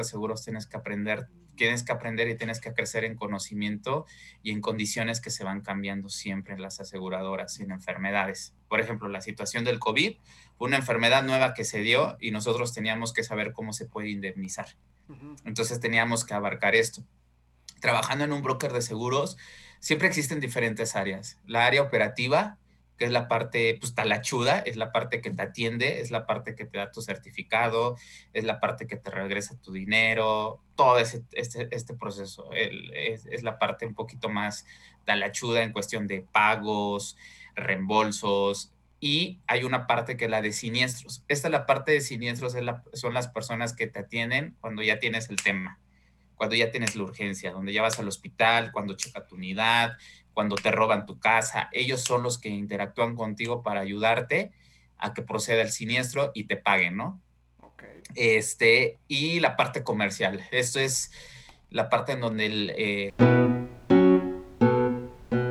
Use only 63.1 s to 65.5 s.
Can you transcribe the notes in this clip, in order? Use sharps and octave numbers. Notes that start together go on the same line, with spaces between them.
B2 B3 E4 B4
F#3 C#4 F#4
B2 B3 A4
B2 B3